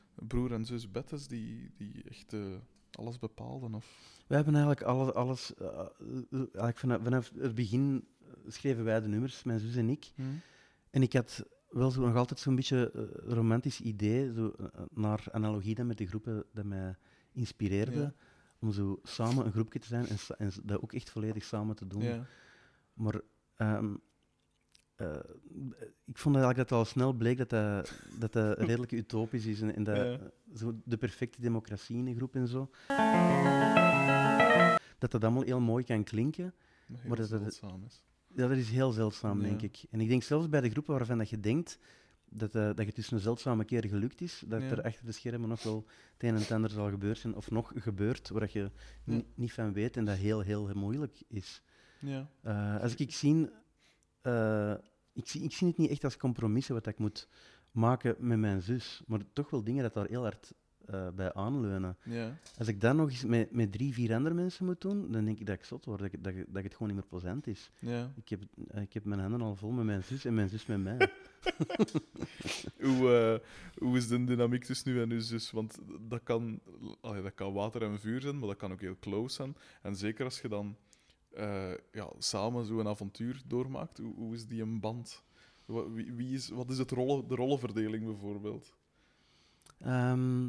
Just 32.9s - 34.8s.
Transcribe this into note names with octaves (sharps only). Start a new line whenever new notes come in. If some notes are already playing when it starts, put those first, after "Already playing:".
Already playing: C#4
A3
F3
C#3
C#4
A3
F3 E5
C#3
C#4
A3
A#3 E5
D#5
F3 E5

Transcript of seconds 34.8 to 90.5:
dat dat allemaal heel mooi kan klinken. Maar dat- zeldzaam is. Ja, dat is heel zeldzaam, Ja. denk ik. En ik denk zelfs bij de groepen waarvan dat je denkt dat, eh, dat het dus een zeldzame keer gelukt is, dat Ja. er achter de schermen nog wel het een en het ander zal gebeuren zijn, of nog gebeurt, waar je niet van weet en dat heel, heel, moeilijk is. Ja. Eh, als ik, ik zie, ik zie, ik zie het niet echt als compromissen wat ik moet maken met mijn zus, maar toch wel dingen dat daar heel hard eh, bij aanleunen. Ja. Als ik dat nog eens met, met drie, vier andere mensen moet doen, dan denk ik dat ik zot word, dat, ik- dat, ik- dat het gewoon niet meer plezant is. Ja. Ik heb, eh, ik heb mijn handen al vol met mijn zus en mijn zus met mij. Hoe, eh, hoe is de dynamiek tussen nu en uw zus? Want dat kan, allee, dat kan water en vuur zijn, maar dat kan ook heel close zijn. En zeker als je dan eh, ja, samen zo'n avontuur doormaakt, hoe, hoe is die een band? Wa- Wie, wie is, wat is het rollen, de rollenverdeling bijvoorbeeld?